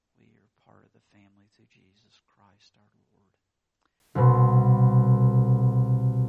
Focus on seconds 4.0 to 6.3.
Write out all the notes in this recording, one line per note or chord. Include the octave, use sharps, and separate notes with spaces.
C2 B2